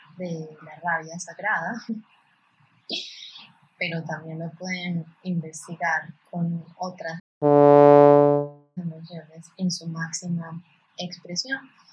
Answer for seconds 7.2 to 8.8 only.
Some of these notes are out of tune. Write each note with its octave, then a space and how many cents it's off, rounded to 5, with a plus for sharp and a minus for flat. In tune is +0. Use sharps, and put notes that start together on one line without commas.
D3 -25